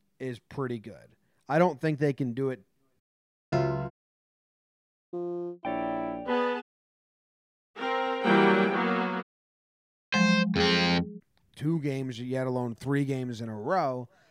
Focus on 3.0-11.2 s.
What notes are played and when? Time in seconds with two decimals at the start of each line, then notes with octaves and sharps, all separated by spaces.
3.52 C#2 F#3 F4 E5
5.13 F3
5.65 A#1 E4 C#5 D5 G5
6.27 B3 G#4 B4 A5
7.77 C4 A#4
8.24 E3 F#3 G3 A#3 F#5 G5
8.72 F#3 A#3 B3 F#4
10.14 F3 F#3 G#3 C5
10.56 F2 C4 G#4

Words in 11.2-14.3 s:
two games, yet alone three games in a row,